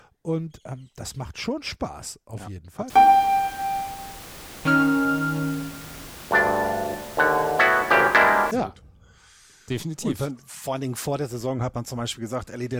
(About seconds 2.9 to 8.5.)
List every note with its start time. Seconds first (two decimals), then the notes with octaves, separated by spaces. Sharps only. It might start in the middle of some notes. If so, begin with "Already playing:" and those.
2.96 G5
4.65 D#3 C#4 F6
6.31 D2 G2 D4 D5
7.17 D#2 D3 F#5
7.59 A2 B3 E4 F#4 A4
7.90 D2 A#2 C#3 E3 G4
8.15 B2 G3 G#3 A#3 D4 E4